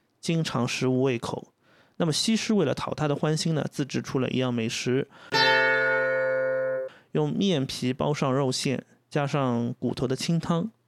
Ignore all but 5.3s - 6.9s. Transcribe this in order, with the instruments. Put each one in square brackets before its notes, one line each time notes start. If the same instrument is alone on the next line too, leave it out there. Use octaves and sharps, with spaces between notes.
[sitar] C3 A4